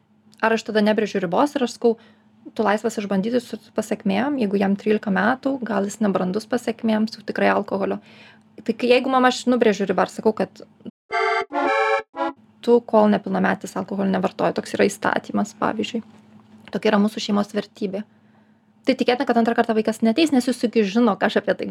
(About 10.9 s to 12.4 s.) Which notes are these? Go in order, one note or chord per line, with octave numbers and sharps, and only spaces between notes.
G4 A4 F5 G6
C#4 D4 F4
A4 C#5 G5
C#4 E4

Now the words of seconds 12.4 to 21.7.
tu kol nepilnametis alkoholio nevartoji toks yra įstatymas pavyzdžiui. Tokia yra mūsų šeimos vertybė. Tai tikėtina kad antrą kartą vaikas neateis nes jis juk žino ką aš apie tai